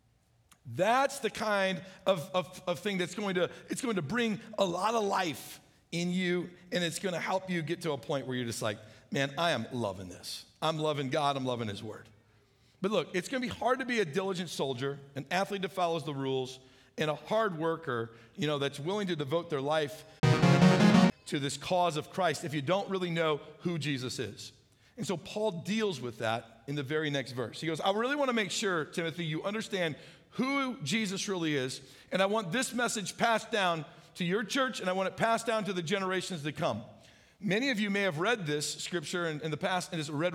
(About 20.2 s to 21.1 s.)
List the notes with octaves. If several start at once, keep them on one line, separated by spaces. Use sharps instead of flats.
B2 D#3
C#3 F3
D#3 F#3
F3 G#3
F#3 A#3